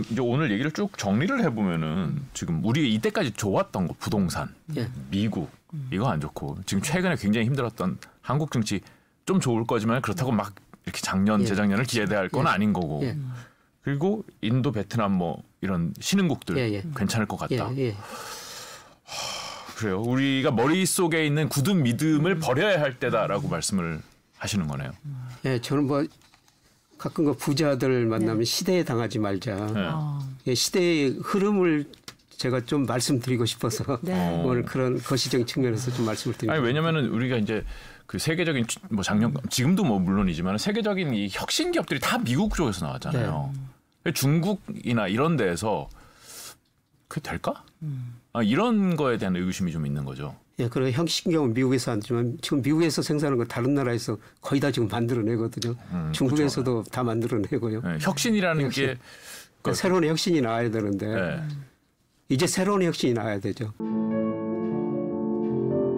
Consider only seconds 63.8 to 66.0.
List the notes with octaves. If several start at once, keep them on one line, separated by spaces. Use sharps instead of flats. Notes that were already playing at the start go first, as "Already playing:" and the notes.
Already playing: E3 A3
A2
A2 C#5
A3
F3
D3
D3 C#5
A3
F3
C3
C3 D5